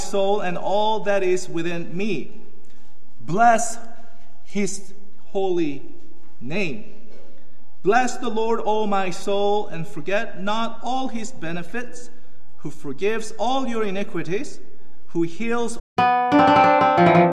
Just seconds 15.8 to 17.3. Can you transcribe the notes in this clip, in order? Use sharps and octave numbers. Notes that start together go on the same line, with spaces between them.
B3
D4
C4
D4
C4
D4
C4
F3
E3
F3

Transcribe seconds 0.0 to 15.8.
soul, and all that is within me. Bless his holy name. Bless the Lord, O my soul, and forget not all his benefits, who forgives all your iniquities, who heals